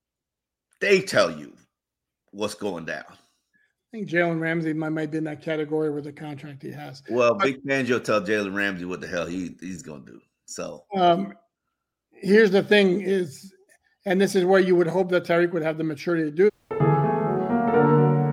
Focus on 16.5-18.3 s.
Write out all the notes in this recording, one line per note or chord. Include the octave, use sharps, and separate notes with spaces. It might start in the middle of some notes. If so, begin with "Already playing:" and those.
A4
E3 G#4
A3
F#3
A#3
A4
D3 A#4
F#3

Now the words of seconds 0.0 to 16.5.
they tell you what's going down. I think Jalen Ramsey might, might be in that category with the contract he has. Well, Vic Fangio tell Jalen Ramsey what the hell he, he's gonna do. So Um, here's the thing: is and this is where you would hope that Tyreek would have the maturity to do